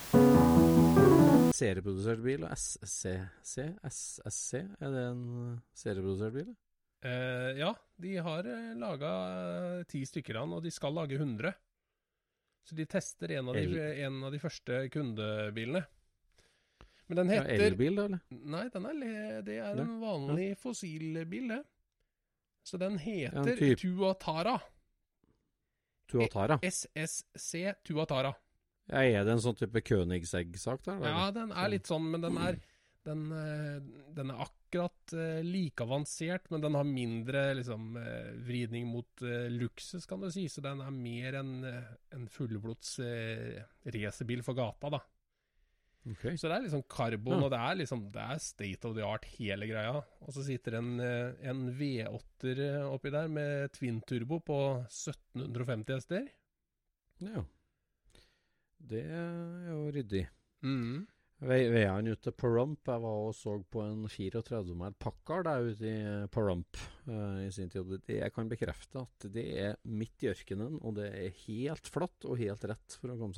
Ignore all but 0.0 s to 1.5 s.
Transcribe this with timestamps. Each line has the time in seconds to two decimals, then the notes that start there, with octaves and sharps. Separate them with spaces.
0.13 C#3 B3
0.34 E2
0.56 E3
0.76 E2
0.96 C#3 G4
1.05 F#4
1.11 E4
1.18 E3 D4
1.27 C#4
1.33 B3